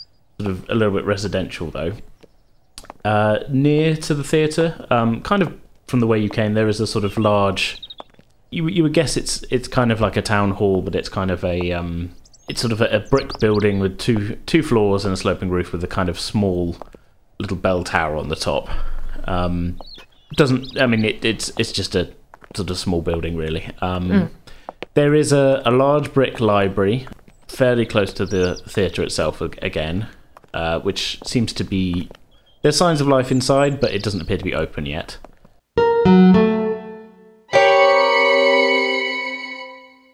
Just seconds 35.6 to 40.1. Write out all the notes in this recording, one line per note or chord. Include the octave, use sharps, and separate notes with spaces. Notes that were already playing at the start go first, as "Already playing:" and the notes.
A#4
F#3
A3
C4 G4 A#4 C#5 B5 C#7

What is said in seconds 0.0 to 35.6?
sort of a little bit residential though. Uh, near to the theatre, um, kind of from the way you came, there is a sort of large. You you would guess it's it's kind of like a town hall, but it's kind of a um, it's sort of a, a brick building with two two floors and a sloping roof with a kind of small little bell tower on the top. Um, doesn't I mean it, it's it's just a sort of small building really. Um, There is a, a large brick library fairly close to the theatre itself again, uh, which seems to be there's signs of life inside, but it doesn't appear to be open yet.